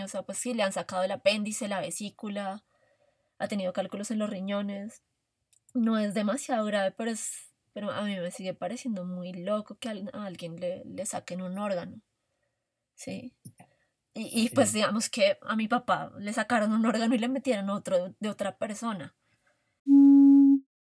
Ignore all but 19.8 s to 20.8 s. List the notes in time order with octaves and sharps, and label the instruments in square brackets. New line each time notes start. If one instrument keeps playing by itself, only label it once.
[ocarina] C#4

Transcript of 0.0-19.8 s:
O sea, pues sí, le han sacado el apéndice, la vesícula, ha tenido cálculos en los riñones. No es demasiado grave, pero, es, pero a mí me sigue pareciendo muy loco que a alguien le, le saquen un órgano. Sí. Y, y, pues digamos que a mi papá le sacaron un órgano y le metieron otro de, otra persona.